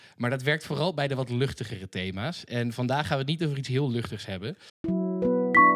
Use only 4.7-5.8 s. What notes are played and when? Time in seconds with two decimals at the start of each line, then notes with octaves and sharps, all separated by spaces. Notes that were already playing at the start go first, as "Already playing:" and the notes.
4.84 F#3 E4
5.22 B3 B4
5.55 D4 E4 C#6 B6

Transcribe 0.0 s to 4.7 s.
maar dat werkt vooral bij de wat luchtigere thema's. En vandaag gaan we het niet over iets heel luchtigs hebben.